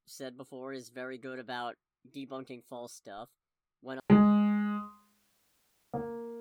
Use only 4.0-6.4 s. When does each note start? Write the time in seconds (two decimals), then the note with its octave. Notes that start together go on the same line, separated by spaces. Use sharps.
4.10 G#3
5.93 A#3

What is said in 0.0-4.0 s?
said before, is very good about debunking false stuff, went